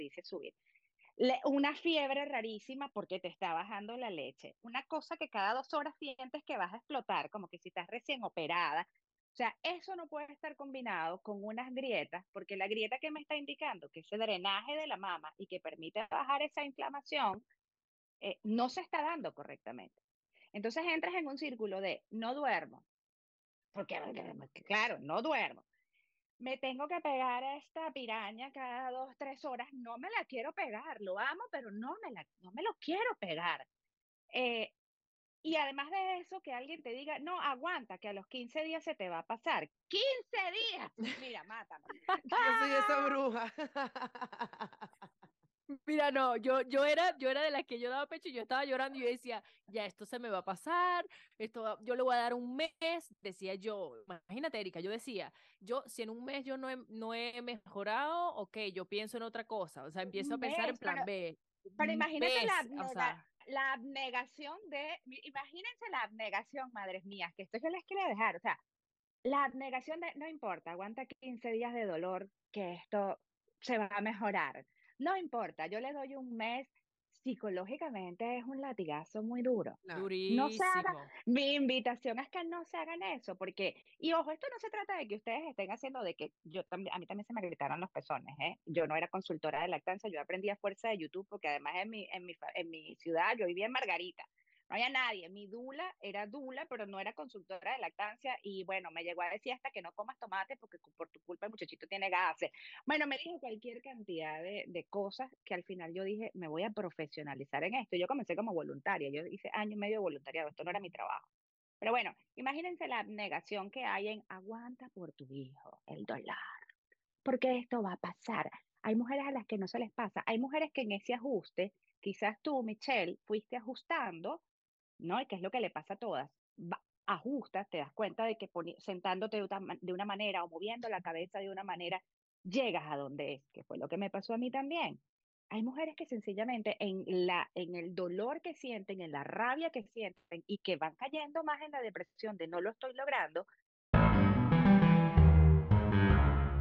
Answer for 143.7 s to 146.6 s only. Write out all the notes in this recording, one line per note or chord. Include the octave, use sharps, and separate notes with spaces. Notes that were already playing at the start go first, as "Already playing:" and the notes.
A1
G2
B2
E3
G3
E3
D#2
G#2
G2
C#2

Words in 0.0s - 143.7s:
dice subir. Una fiebre rarísima porque te está bajando la leche. Una cosa que cada dos horas sientes que vas a explotar, como que si estás recién operada. O sea, eso no puede estar combinado con unas grietas, porque la grieta que me está indicando que ese drenaje de la mama y que permite bajar esa inflamación, eh, no se está dando correctamente. Entonces entras en un círculo de no duermo, porque claro, no duermo. Me tengo que pegar a esta piraña cada dos, tres horas. No me la quiero pegar, lo amo, pero no me, la, no me lo quiero pegar. Eh, y además de eso, que alguien te diga, no, aguanta, que a los 15 días se te va a pasar. ¡15 días! Mira, mátame. Yo soy esa bruja. Mira, no, yo, yo era, yo era de las que yo daba pecho y yo estaba llorando y yo decía, ya esto se me va a pasar, esto va- yo le voy a dar un mes, decía yo, imagínate, Erika, yo decía, yo, si en un mes yo no he, no he mejorado, ok, yo pienso en otra cosa, o sea, empiezo a pensar en plan pero, B, pero imagínate la, o sea, la abnegación de, imagínense la abnegación, madres mías, que esto yo les quería dejar, o sea, la abnegación de, no importa, aguanta 15 días de dolor, que esto se va a mejorar. No importa, yo le doy un mes, psicológicamente es un latigazo muy duro. No se haga, durísimo. mi invitación es que no se hagan eso, porque, y ojo, esto no se trata de que ustedes estén haciendo de que yo también, a mí también se me gritaron los pezones, ¿eh? Yo no era consultora de lactancia, yo aprendí a fuerza de YouTube, porque además en mi, en mi, en mi ciudad yo vivía en Margarita, no había nadie, mi dula era dula, pero no era consultora de lactancia, y bueno, me llegó a decir hasta que no comas tomate porque por tu culpa el muchachito tiene gases. Bueno, me dijo cualquier cantidad de, de cosas que al final yo dije, me voy a profesionalizar en esto. Yo comencé como voluntaria, yo hice año y medio de voluntariado, esto no era mi trabajo. Pero bueno, imagínense la negación que hay en aguanta por tu hijo el dolor, porque esto va a pasar. Hay mujeres a las que no se les pasa, hay mujeres que en ese ajuste, quizás tú, Michelle, fuiste ajustando, ¿no? Y que es lo que le pasa a todas. Va- ajustas, te das cuenta de que sentándote de una, ma- de una manera o moviendo la cabeza de una manera, llegas a donde es, que fue lo que me pasó a mí también. Hay mujeres que sencillamente en la, en el dolor que sienten, en la rabia que sienten y que van cayendo más en la depresión de no lo estoy logrando,